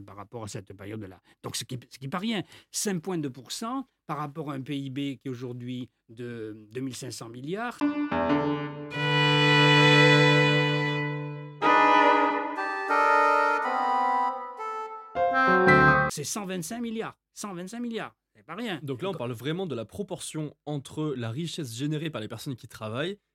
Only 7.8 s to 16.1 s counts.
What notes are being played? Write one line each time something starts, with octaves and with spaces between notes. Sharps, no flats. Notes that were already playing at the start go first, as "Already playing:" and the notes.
D4
E2
D3
D3 B4
D4 D#4 G#4 B4
G4 A5
D4 A4 A#4 D#5
B3 C4 B5
A4
C5 F5
C4
F#3
D2 C4 C5 B6
C#6 D#6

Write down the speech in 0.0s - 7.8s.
par rapport à cette période-là. Donc, ce qui ce qui n'est pas rien. 5 points de pourcent par rapport à un PIB qui est aujourd'hui de 2500 milliards,